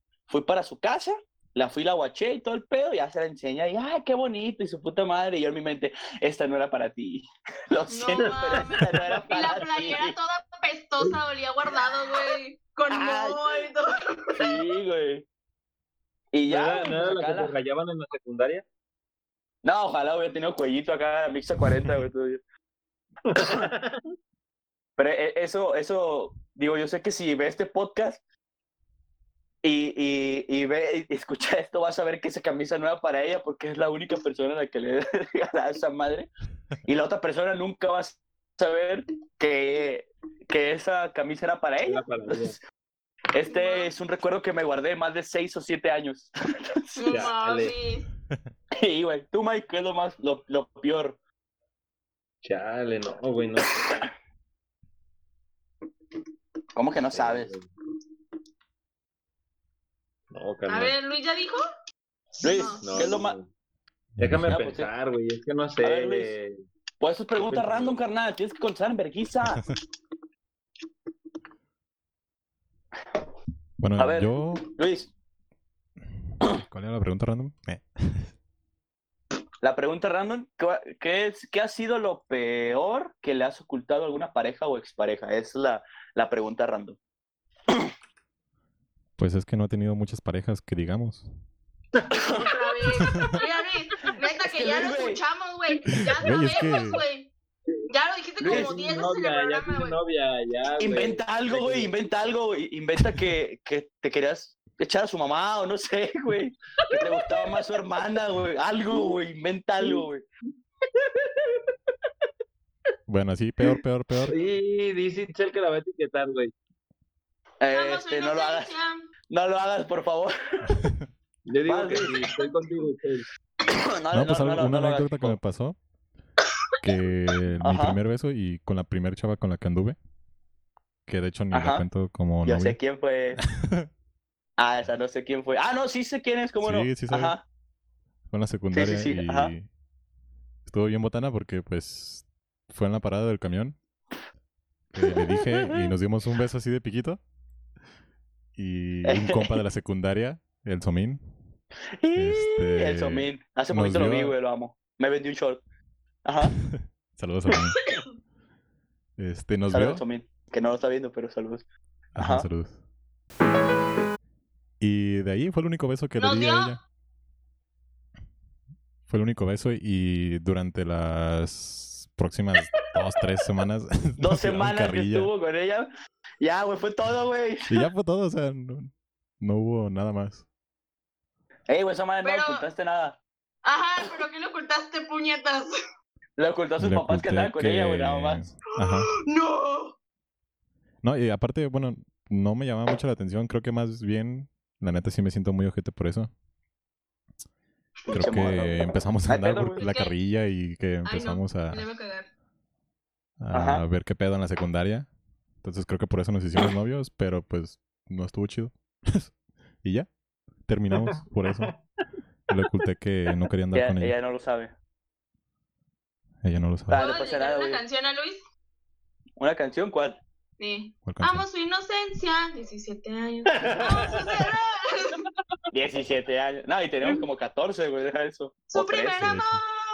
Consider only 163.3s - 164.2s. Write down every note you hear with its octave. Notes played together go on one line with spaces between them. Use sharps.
A2 E3 G#3
C#5
B4
G#3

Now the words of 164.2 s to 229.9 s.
Y de ahí fue el único beso que le ¿Nos di a ella. Fue el único beso y durante las próximas dos, tres semanas. Dos semanas que estuvo con ella. Ya, güey, fue todo, güey. Y ya fue todo, o sea, no, no hubo nada más. Ey, güey, esa madre Pero- no ocultaste nada. Ajá, pero ¿qué le ocultaste, puñetas? Le ocultó a sus Le papás que andaban con ella, güey, nada más. Ajá. ¡No! No, y aparte, bueno, no me llamaba mucho la atención. Creo que más bien, la neta sí me siento muy ojete por eso. Creo que empezamos a andar por la carrilla y que empezamos a, a ver qué pedo en la secundaria. Entonces creo que por eso nos hicimos novios, pero pues no estuvo chido. y ya, terminamos por eso. Le oculté que no quería andar con ella. ella no lo sabe. Ella no lo sabe. Ah, ¿Puedo no pasa dedicar nada, una canción a Luis? ¿Una canción cuál? Sí. ¿Cuál canción? Amo su inocencia, 17 años. Amo su cerrar. 17 años. No, y teníamos como 14, güey, deja eso. Su o primer 13, amor.